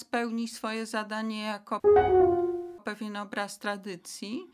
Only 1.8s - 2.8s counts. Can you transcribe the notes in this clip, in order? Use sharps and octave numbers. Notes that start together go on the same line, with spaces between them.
G#4
F#5
F#4
F4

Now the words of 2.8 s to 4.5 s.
pewien obraz tradycji.